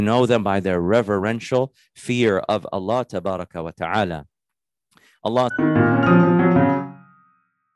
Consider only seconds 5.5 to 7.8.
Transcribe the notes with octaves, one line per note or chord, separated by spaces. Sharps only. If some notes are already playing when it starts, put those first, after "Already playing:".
Already playing: F#6
D#3
A#2
C#4
F6
F3 D#6
F3
F#3
C#3